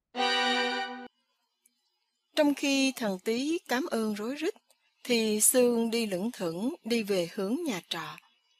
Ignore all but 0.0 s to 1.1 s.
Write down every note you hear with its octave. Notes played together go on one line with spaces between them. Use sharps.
B3 G4 G5 F#6 A#6 D7